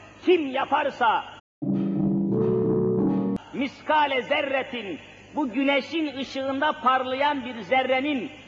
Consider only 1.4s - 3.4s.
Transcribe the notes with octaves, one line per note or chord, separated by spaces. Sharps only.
C#3 E3 G3
C#3 E3 G3
B2 F#3 A3
B2 F#3 A3
G3 A#3 C#4